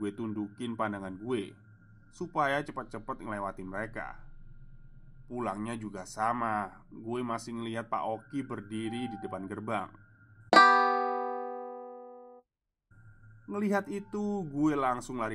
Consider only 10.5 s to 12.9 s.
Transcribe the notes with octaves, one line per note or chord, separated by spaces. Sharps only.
B3 G4